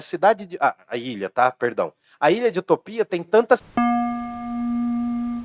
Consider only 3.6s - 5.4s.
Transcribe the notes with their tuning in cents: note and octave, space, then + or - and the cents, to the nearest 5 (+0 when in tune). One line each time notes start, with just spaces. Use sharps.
A#3 +40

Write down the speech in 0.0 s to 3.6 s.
a cidade de. Ah, a ilha, tá? Perdão. A ilha de Utopia tem tantas